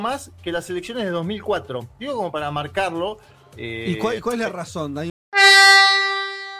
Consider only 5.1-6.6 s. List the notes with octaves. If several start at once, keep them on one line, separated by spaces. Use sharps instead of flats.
G4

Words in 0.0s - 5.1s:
más que las elecciones de 2004. Digo como para marcarlo. eh, ¿Y cuál, cuál es la razón? ¿Hay